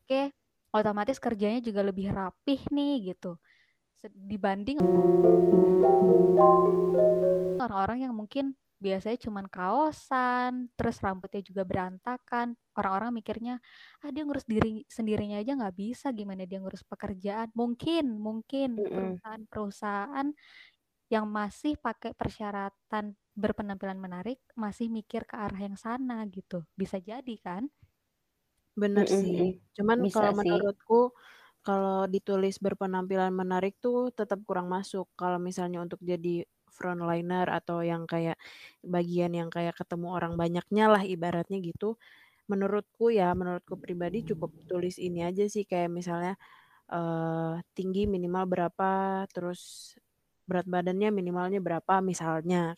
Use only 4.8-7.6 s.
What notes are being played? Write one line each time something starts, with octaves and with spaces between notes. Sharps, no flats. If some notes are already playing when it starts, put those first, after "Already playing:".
Already playing: F3 F#3
F3 F4
F3 A4 C5 E5
F#3 E4
G4 B4 E5 G5
F#3
F3 A#4
D#5 G5 C6
G#4
C5 D#5
C#5